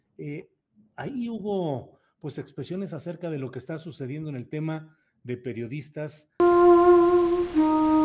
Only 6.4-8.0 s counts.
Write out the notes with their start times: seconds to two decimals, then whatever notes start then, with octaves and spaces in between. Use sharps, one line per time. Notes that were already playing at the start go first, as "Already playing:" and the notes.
Already playing: F4
7.55 D#4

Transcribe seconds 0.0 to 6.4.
Eh, ahí hubo pues expresiones acerca de lo que está sucediendo en el tema de periodistas,